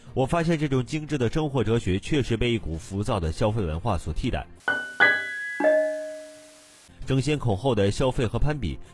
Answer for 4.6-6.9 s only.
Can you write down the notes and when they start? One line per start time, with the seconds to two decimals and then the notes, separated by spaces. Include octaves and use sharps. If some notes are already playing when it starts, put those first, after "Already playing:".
4.68 F#6
5.00 F#6 G#6 B6
5.60 D4 D#5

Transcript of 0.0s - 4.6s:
我发现这种精致的生活哲学确实被一股浮躁的消费文化所替代，